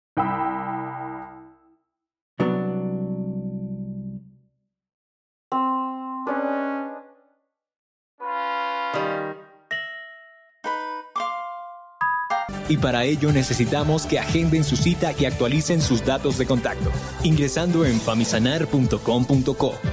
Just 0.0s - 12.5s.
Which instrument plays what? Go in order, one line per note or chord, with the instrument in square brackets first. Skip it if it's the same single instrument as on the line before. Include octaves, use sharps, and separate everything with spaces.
[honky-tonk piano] C2 G5 B5 E6
[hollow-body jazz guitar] C2 F#3 B3 D4
[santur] C4
[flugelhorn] C#4 [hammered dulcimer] D4 G#4 D#5 [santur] B4
[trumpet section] C#4 F4 [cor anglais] B4
[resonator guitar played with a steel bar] D#3 G3
[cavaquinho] E5 [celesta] A#6 F#7
[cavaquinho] D#4 B4 B5
F5 C6 D6
[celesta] B5 D#6 G#6
[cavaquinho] F5 G5 A#5 [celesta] D6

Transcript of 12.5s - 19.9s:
Y para ello necesitamos que agenden su cita y actualicen sus datos de contacto, ingresando en famisanar.com.co